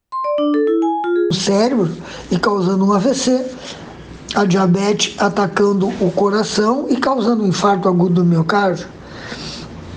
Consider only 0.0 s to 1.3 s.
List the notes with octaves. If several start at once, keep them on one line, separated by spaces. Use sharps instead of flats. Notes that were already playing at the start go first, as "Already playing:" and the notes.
C6
D5
D4
A4
E4
G#5
F4
G#4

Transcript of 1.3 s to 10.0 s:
o cérebro e causando um AVC a diabetes atacando o coração e causando um infarto agudo do miocárdio.